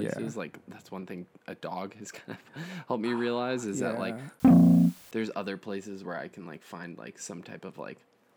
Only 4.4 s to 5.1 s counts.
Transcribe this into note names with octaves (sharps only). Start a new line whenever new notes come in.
F3 A#3 C4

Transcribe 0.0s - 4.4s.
places. Like that's one thing a dog has kind of helped me realize is that like